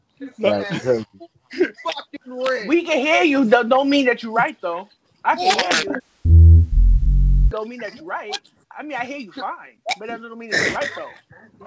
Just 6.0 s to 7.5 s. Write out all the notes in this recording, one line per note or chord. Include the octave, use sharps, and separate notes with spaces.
E2
F1
F#1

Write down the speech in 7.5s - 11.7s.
Don't mean that you're right. I mean, I hear you fine, but that doesn't mean that you're right though.